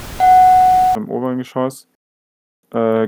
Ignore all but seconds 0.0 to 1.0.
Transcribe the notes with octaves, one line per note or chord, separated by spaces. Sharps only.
F#5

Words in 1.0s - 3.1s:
im oberen Geschoss. Äh,